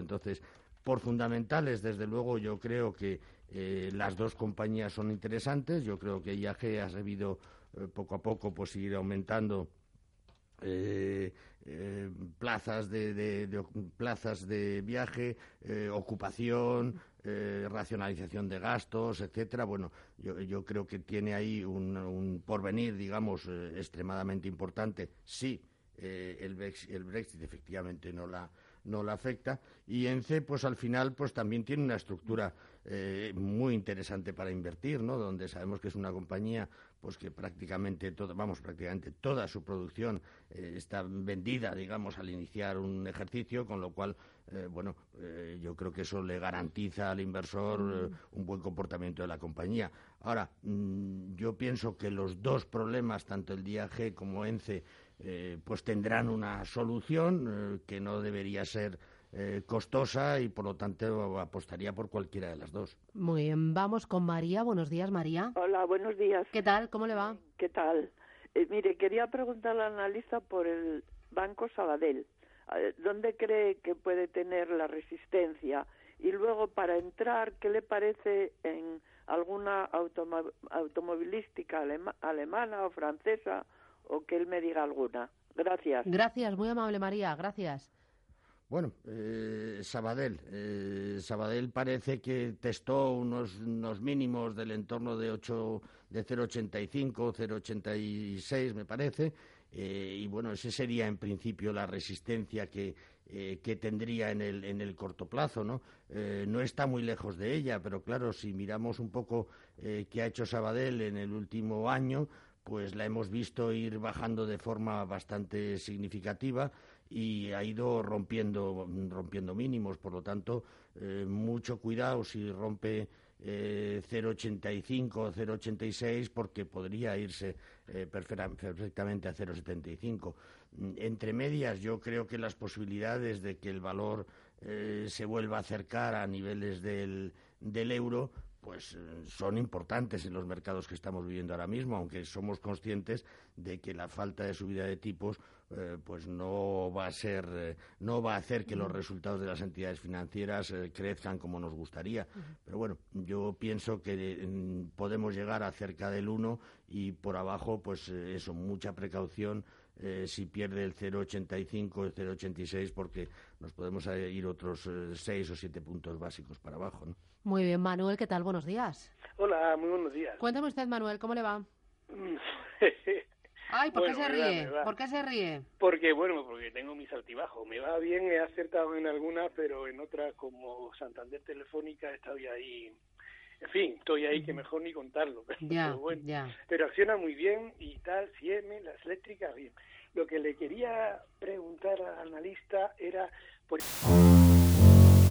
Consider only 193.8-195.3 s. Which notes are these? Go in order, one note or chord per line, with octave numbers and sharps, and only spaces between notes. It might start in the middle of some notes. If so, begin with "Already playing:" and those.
F2
F#1